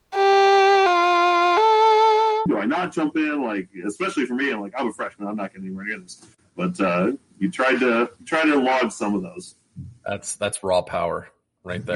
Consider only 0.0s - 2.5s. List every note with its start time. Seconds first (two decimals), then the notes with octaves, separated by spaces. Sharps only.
0.16 G4
0.87 F4
1.57 A4